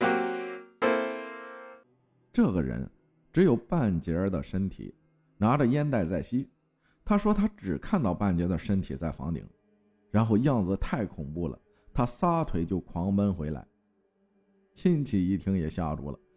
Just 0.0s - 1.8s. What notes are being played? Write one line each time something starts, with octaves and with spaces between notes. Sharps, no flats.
F#3 A#3 C4 F#4 G4
A#3 C4 E4 A4 C5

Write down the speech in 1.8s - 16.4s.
这个人只有半截的身体，拿着烟袋在吸。他说他只看到半截的身体在房顶，然后样子太恐怖了，他撒腿就狂奔回来。亲戚一听也吓住了。